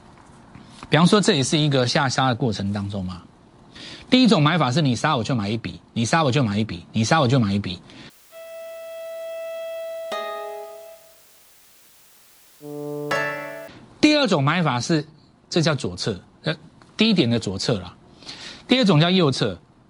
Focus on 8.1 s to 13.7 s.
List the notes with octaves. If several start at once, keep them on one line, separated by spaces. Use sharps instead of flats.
E5
G#4 D#5
D3
D4 A4 C#5 E5 A5